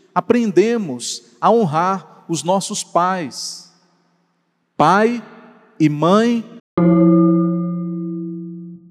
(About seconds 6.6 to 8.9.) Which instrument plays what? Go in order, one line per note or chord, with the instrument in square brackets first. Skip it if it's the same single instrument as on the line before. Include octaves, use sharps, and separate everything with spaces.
[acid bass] F3 [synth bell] E4